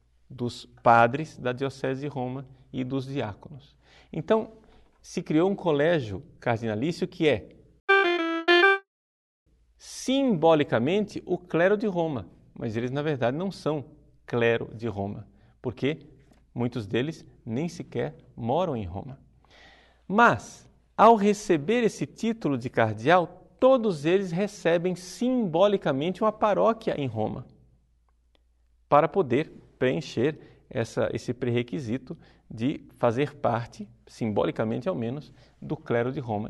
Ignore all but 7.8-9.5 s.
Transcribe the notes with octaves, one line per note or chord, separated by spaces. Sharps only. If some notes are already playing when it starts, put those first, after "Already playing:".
G4
F4
E4
F4
G4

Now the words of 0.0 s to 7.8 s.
dos padres da Diocese de Roma e dos diáconos. Então, se criou um colégio cardinalício que é